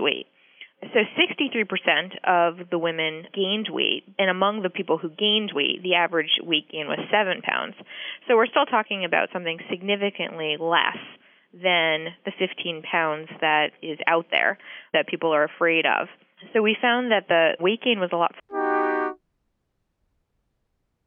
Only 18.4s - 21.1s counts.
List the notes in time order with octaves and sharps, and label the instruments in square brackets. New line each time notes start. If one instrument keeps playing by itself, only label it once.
[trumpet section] B3 D#4 F#4 G4